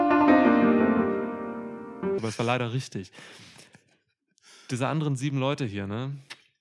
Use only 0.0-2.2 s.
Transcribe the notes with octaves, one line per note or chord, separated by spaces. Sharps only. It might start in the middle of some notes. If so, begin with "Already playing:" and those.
Already playing: D4 F4
D4 F4
D4
C4 D#4
A#3 D4
G3 A#3
A3 C4
G3 A#3
G3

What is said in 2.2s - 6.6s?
aber es war leider richtig. Diese anderen sieben Leute hier, ne?